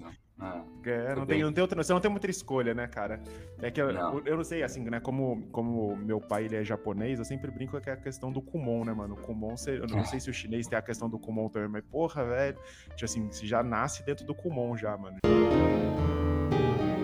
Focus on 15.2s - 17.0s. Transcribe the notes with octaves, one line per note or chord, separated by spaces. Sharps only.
A3 F4 G#4 A#4 D5
E2 C#3 C4 D#4
A3
E2 D3
G#2 B2 A#3 D#4 G4 G#4
F#3 D#4 D#5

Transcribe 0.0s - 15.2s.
Não ah, é, não, tem, não, tem outra, você não tem muita escolha, né, cara? É que eu não. eu não sei, assim, né? Como, como meu pai ele é japonês, eu sempre brinco que é a questão do Kumon, né, mano? O Kumon, eu não sei se o chinês tem a questão do Kumon também, mas porra, velho. Tipo assim, já nasce dentro do Kumon já, mano.